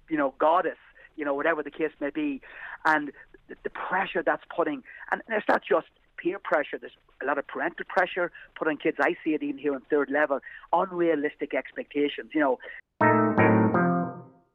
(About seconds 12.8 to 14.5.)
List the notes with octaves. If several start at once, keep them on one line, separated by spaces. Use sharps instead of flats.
A#2 A3 D#4 A4
A2 F#3 C4 D#4 A#4
C3 F3